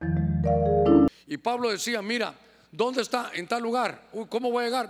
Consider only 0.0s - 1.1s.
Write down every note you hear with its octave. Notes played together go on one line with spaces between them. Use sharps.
E2 D#3 F3
G#3
A#4 D5 F5
G#4
G#3 C#4 D4 E4 A4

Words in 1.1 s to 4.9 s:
Y Pablo decía, mira, ¿Dónde está? En tal lugar. ¿Cómo voy a llegar?